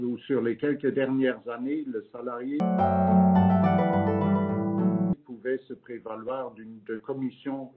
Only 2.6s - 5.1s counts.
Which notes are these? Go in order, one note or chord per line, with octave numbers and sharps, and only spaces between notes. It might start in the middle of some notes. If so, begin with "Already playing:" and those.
Already playing: F#3 A3 C5 D5 F#5
F#2 E5 G5
F#3 A3
G2 F#5 A5
E5 G5
E3 G3 D5 F#5
B4 D5
G2 B4
A4
E3 G3 B4
B4
A2
F#3 A3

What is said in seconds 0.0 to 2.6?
ou sur les quelques dernières années, le salarié